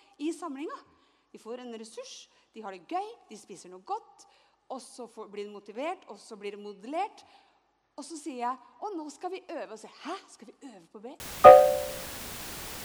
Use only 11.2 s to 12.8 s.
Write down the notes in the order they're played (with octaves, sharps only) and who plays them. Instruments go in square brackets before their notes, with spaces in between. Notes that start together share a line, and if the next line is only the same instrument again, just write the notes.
[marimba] C5 D5 F#5 D#6